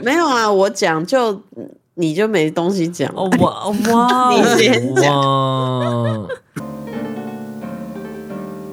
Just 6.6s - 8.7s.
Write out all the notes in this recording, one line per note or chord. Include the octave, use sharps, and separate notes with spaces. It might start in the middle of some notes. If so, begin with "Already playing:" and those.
Already playing: D#2 D3 A3 C4 D#4 C5
A#4
A#2 A3 D4 A4
A4
F#4
F#4
D#2 D#3 F#3 C4
G4
A4
G4
D#2 D#3 G3 D4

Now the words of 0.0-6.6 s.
没有啊，我讲就。你就没东西讲哇哇！你先讲，